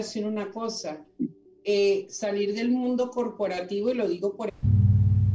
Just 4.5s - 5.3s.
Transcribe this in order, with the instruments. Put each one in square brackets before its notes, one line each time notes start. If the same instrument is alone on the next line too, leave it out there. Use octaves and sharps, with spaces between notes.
[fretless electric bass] C2 G2 A#2 C#3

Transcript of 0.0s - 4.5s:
decir una cosa, eh, salir del mundo corporativo, y lo digo por